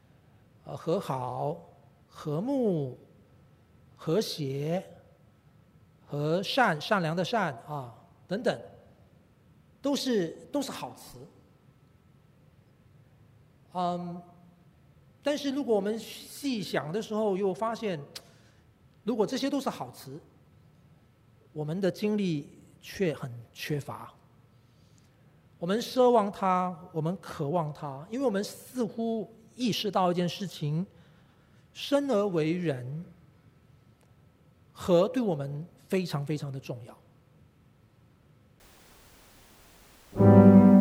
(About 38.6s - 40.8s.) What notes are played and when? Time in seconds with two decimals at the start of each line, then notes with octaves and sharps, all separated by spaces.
40.16 G#2 F#3 G3 B3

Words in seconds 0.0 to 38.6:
呃和好、和睦、和谐、和善、善良的善啊等等，都是都是好词。嗯。但是如果我们细想的时候，又发现，如果这些都是好词，我们的精力却很缺乏。我们奢望它，我们渴望它，因为我们似乎意识到一件事情：生而为人，和对我们非常非常的重要。